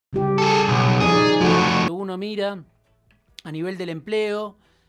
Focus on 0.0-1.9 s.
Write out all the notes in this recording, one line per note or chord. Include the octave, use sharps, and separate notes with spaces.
C#3 G3 G4
G#4 A4
B1
F3 D#4 G#4 D5
F3 A3 F#4 A4 F#5